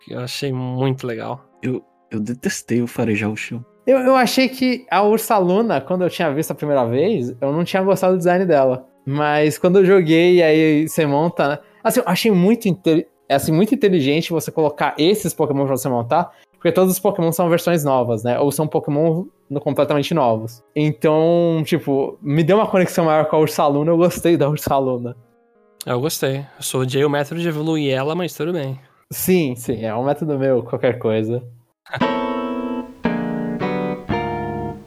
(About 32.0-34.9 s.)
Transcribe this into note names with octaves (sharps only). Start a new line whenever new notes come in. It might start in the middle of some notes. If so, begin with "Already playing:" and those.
B3 C4 E4 A4 A#4 C#5
D3 F3 G#3 A#3
D3 F#3 G3 B3
D2 G#2 F4 A#4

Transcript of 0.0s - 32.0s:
Eu achei muito legal. Eu, eu detestei o farejar o chão. Eu, eu achei que a Ursaluna, quando eu tinha visto a primeira vez, eu não tinha gostado do design dela. Mas quando eu joguei, aí você monta. né? Assim, eu achei muito, inte- é, assim, muito inteligente você colocar esses Pokémon pra você montar. Porque todos os Pokémon são versões novas, né? Ou são Pokémon completamente novos. Então, tipo, me deu uma conexão maior com a Ursaluna, eu gostei da Ursaluna. Eu gostei. Eu só odiei o método de evoluir ela, mas tudo bem. Sim, sim, é um método meu, qualquer coisa.